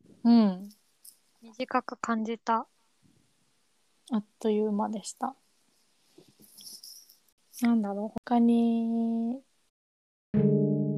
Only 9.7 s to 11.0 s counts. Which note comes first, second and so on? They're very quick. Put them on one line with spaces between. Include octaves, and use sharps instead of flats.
G#3 D3 G3